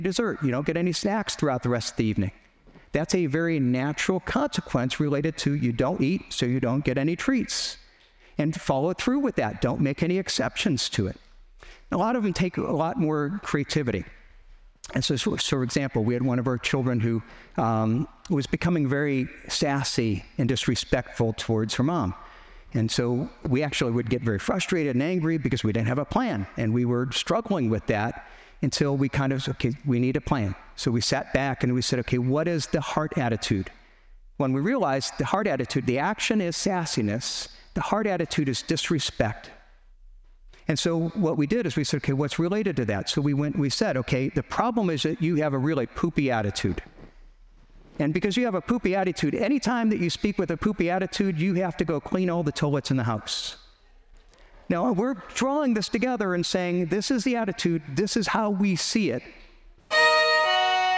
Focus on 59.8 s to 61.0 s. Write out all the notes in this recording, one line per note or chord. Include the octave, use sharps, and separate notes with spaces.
A#4 D#5
F#4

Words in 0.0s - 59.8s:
dessert. You don't get any snacks throughout the rest of the evening. That's a very natural consequence related to you don't eat, so you don't get any treats and follow through with that. Don't make any exceptions to it. A lot of them take a lot more creativity. And so, so for example, we had one of our children who um, was becoming very sassy and disrespectful towards her mom. And so we actually would get very frustrated and angry because we didn't have a plan. And we were struggling with that until we kind of, okay, we need a plan. So we sat back and we said, okay, what is the heart attitude? When we realized the heart attitude, the action is sassiness, the heart attitude is disrespect. And so what we did is we said, okay, what's related to that? So we went, we said, okay, the problem is that you have a really poopy attitude. And because you have a poopy attitude, anytime that you speak with a poopy attitude, you have to go clean all the toilets in the house. Now, we're drawing this together and saying, this is the attitude, this is how we see it.